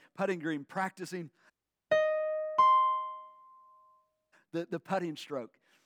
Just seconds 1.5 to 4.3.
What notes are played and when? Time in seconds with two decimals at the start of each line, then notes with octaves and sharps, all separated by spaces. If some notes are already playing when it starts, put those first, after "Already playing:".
1.91 D#5
2.58 C6